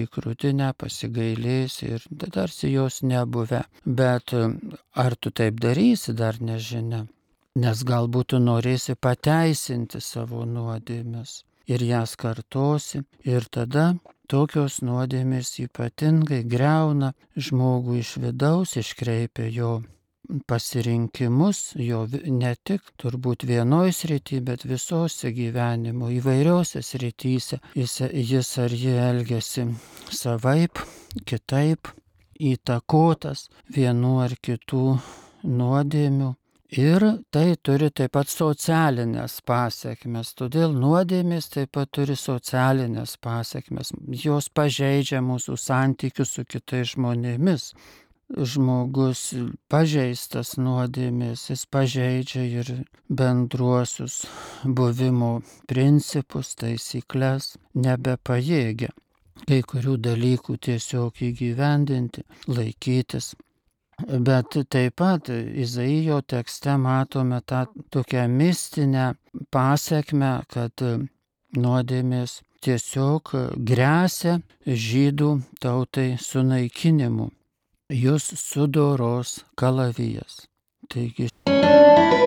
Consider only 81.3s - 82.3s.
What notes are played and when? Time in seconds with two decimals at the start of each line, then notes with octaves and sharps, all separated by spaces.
81.47 C#4
81.63 D4
81.96 E4
82.11 B4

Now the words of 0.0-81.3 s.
į krūtinę, pasigailėsi ir tarsi jos nebuve. Bet ar tu taip darysi, dar nežinia. Nes galbūt tu norėsi pateisinti savo nuodėmes ir jas kartosi ir tada tokios nuodėmės ypatingai greuna žmogų iš vidaus, iškreipia jo pasirinkimus, jo ne tik turbūt vienoj srity, bet visose gyvenimo įvairiose srityse. Jis, jis ar ji elgesi savaip, kitaip, įtakotas vienu ar kitų nuodėmių Ir tai turi taip pat socialinės pasiekmes, todėl nuodėmės taip pat turi socialinės pasiekmes. Jos pažeidžia mūsų santykius su kitais žmonėmis. Žmogus pažeistas nuodėmės, jis pažeidžia ir bendruosius buvimo principus, taisyklės, nebepajėgia kai kurių dalykų tiesiog įgyvendinti, laikytis. Bet taip pat Izaijo tekste matome tą tokią mistinę pasiekmę, kad nuodėmės tiesiog grėsia žydų tautai sunaikinimu. Jūs sudoros kalavijas. Taigi